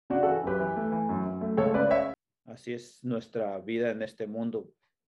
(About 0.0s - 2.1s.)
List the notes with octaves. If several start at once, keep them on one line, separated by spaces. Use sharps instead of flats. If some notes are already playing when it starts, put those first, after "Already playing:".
C#3 D4 F#4
F#4 A4
E3
F#2 G4 B4
E3
A3
E3
F#2
F#2
A3
C#2 A4 C#5
C#3 B4 D5
C#5 E5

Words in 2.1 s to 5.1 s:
Así es nuestra vida en este mundo